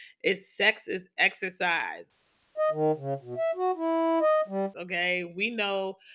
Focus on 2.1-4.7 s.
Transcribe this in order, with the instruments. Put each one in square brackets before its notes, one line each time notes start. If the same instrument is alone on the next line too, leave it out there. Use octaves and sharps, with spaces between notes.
[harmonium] D#5
D#3
C#3
B2
E5
F#4
E4
D#5
G3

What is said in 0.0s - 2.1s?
is sex is exercise.